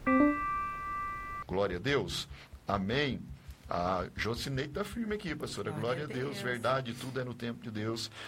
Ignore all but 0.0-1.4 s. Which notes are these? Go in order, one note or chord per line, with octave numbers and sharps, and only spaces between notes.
C4 D6 G6 B6 D7
D4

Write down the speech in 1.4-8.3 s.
Glória a Deus. Amém. A Jocinei está firme aqui, pastora. Glória, Glória a Deus. Deus. Verdade, tudo é no tempo de Deus.